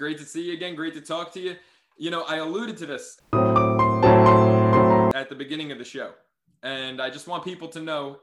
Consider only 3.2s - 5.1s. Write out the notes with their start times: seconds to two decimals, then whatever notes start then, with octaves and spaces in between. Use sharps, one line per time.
3.33 A2 F#3 C4 D#6
3.56 D6
3.79 C6
4.02 A2 F#3 C4 A5
4.26 C6
4.73 A2 F#3 C4 C6
4.90 A#5